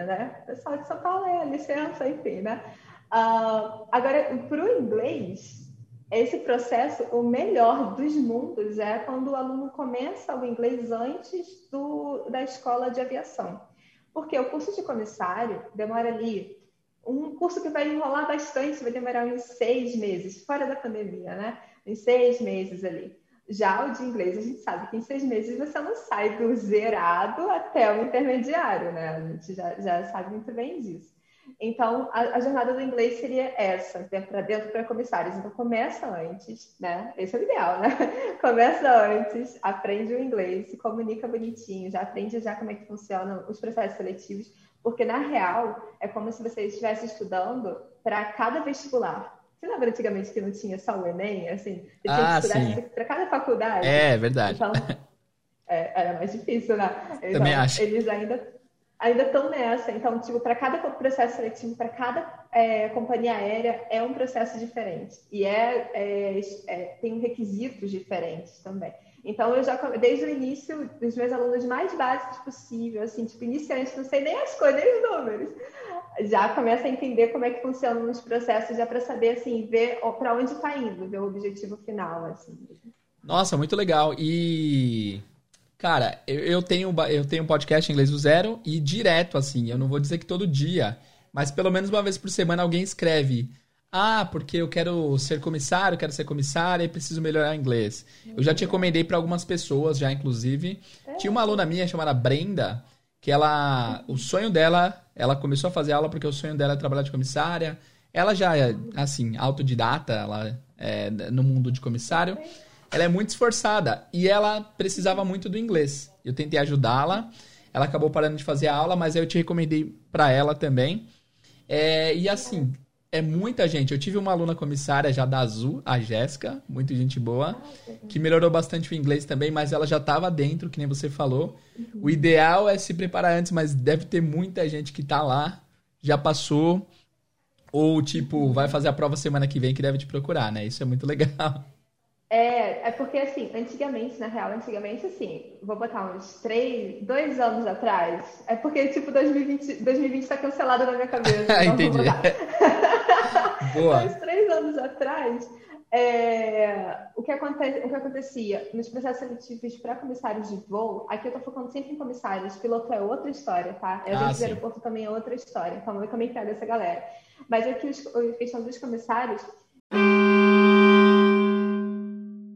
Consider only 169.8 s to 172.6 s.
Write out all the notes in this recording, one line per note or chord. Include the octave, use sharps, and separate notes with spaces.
G#3 G4